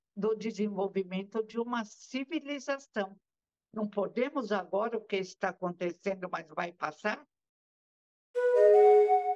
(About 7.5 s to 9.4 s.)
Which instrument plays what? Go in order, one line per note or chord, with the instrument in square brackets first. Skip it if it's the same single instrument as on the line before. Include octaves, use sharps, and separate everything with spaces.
[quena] B4
[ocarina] G#4 [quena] D#5
[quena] F#5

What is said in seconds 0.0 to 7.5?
do desenvolvimento de uma civilização. Não podemos agora, o que está acontecendo, mas vai passar,